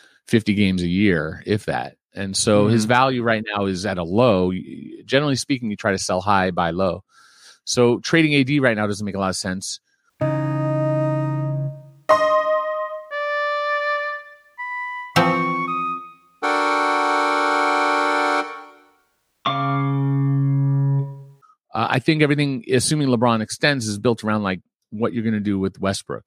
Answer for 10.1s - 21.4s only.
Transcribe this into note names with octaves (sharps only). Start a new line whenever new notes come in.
C#3 E3 D#4 D#5
D#5 C6
D5
B5
E3 F3 C4 C#6
D#6
D4 F#4 A4 A#4 F#5 G5
C#3 F5 C#6 D6